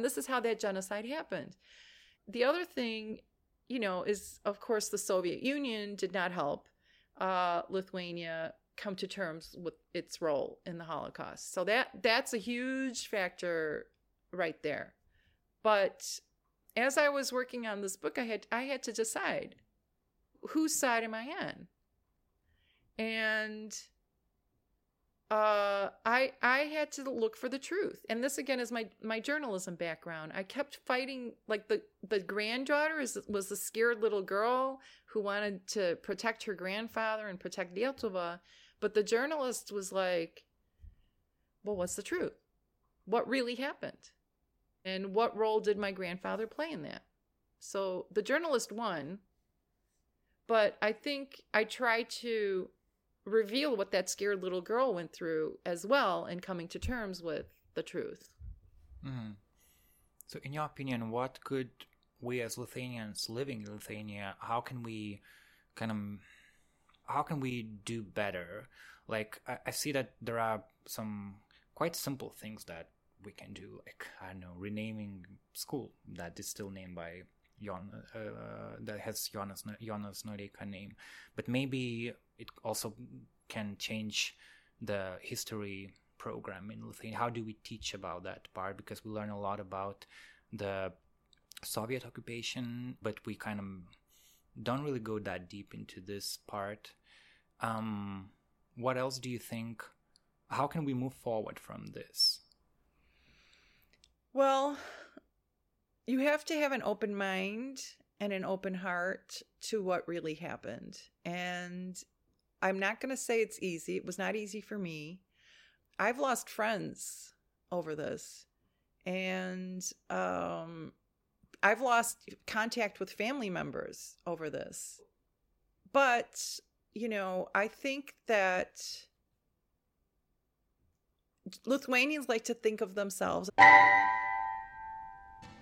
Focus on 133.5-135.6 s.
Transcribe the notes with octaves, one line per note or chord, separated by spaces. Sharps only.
G5 A5 B5 A#6 B6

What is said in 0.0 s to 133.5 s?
this is how that genocide happened. The other thing, you know, is of course the Soviet Union did not help uh, Lithuania come to terms with its role in the Holocaust. So that that's a huge factor right there. But as I was working on this book, I had I had to decide whose side am I on? And uh, I I had to look for the truth, and this again is my my journalism background. I kept fighting like the the granddaughter is was the scared little girl who wanted to protect her grandfather and protect Lietuva, but the journalist was like, "Well, what's the truth? What really happened, and what role did my grandfather play in that?" So the journalist won, but I think I try to reveal what that scared little girl went through as well in coming to terms with the truth. Mm-hmm. So, in your opinion, what could we as Lithuanians living in Lithuania, how can we kind of how can we do better? Like I, I see that there are some quite simple things that we can do, like I don't know, renaming school that is still named by Jon, uh, that has Jonas Jonas Noreika name, but maybe it also can change the history program in Lithuania. How do we teach about that part? Because we learn a lot about the Soviet occupation, but we kind of don't really go that deep into this part. Um, what else do you think? How can we move forward from this? Well, you have to have an open mind and an open heart to what really happened. And I'm not going to say it's easy. It was not easy for me. I've lost friends over this. And um, I've lost contact with family members over this. But, you know, I think that Lithuanians like to think of themselves